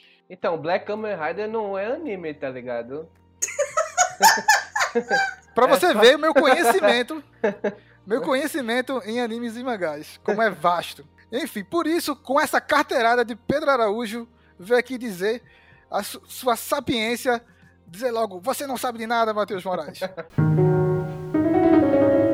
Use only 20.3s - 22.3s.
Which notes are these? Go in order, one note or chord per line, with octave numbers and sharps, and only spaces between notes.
D#3
F#3
D#4
E4
F#4
E4
D#4
C#4
C#4
D#4
E4